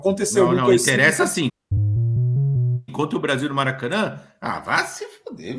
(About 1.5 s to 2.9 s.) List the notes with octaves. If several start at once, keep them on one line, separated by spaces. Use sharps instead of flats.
G2
G#2
A#2
B2
C#3
B2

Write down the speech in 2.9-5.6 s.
Contra o Brasil no Maracanã? Ah, vá se fuder.